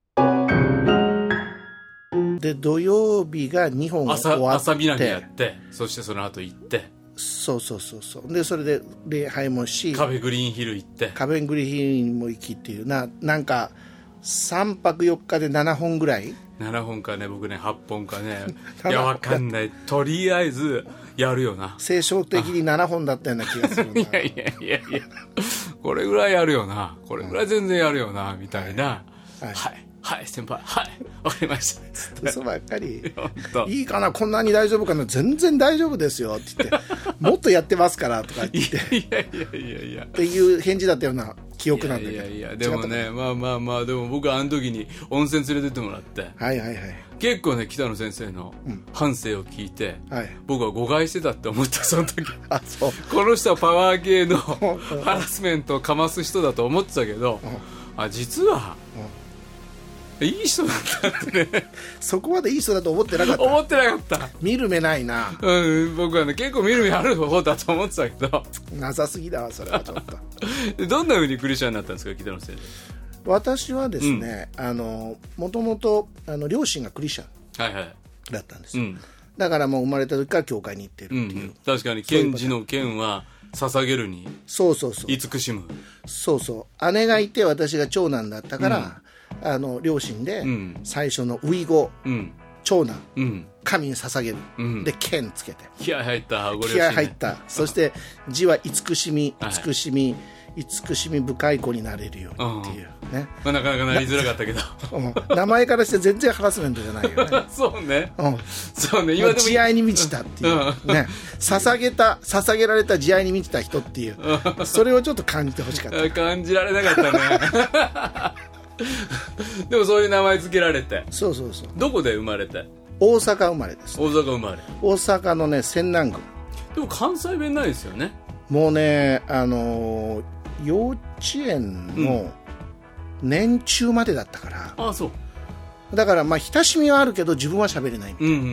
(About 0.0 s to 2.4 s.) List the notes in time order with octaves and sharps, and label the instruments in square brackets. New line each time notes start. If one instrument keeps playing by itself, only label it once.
[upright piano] C3 F#4 B4 C#5 G#5 D6
D#1 C2 G2 C#3 G6 C#7
F#3 G#3 D#5 F#5 F6 F7
G#6
F3